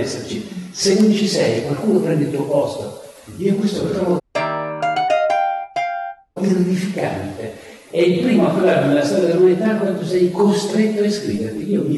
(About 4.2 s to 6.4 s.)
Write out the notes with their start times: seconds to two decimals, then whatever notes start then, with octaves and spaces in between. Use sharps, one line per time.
4.35 D#3 G3 A#3 D5 E5
4.82 F5
4.96 F#5
5.10 D#5 F5
5.30 F5 G5
5.76 F5 G5